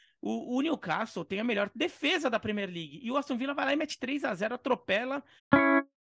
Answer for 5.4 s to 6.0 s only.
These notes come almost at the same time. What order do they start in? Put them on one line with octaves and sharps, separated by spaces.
C#4 E4 C#5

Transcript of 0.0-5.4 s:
O, o, Newcastle tem a melhor defesa da Premier League. E o Aston Villa vai lá e mete 3 a 0 atropela